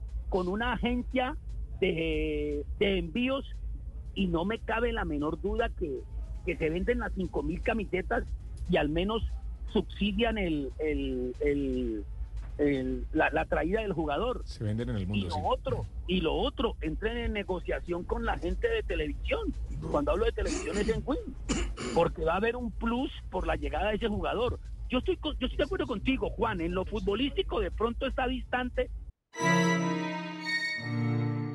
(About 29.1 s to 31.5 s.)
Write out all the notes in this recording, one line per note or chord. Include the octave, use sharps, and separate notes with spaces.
C#3 F3 E4 A#4 B5 B6
D#4
A#6 C#7
A#2 D3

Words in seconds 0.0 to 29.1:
con una agencia de, de envíos y no me cabe la menor duda que, que se venden las cinco mil camisetas y al menos subsidian el- el- el- la, la traída del jugador. Se venden en el Y mundo, lo sí. otro, y lo otro, entren en negociación con la gente de televisión. Cuando hablo de televisión es en Win, porque va a haber un plus por la llegada de ese jugador. Yo estoy, yo estoy de acuerdo contigo, Juan, en lo futbolístico de pronto está distante,